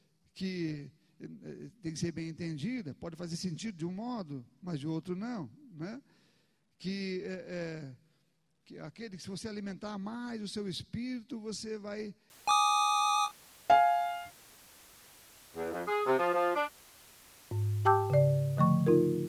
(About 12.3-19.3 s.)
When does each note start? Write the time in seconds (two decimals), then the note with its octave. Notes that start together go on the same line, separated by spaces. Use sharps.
12.47 G#5 D6 D#6
13.70 F5 G#5
15.55 E2
15.72 F2
15.87 G#4
16.06 C3
16.18 F3
16.33 F3
16.54 D4
17.51 G#2
17.85 G4 G5 A5 D6 E6 G6
18.10 C#3 D5
18.57 D3 F3 A3 C#6
18.87 D#4 F4 A#4